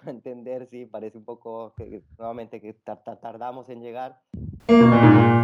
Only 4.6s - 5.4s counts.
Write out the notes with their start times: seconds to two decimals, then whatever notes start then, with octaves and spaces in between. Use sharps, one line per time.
4.69 A#3
4.80 B2
4.92 A#2
5.03 G#2
5.15 A#2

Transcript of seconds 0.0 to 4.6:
a entender, sí, parece un poco que nuevamente que tardamos en llegar,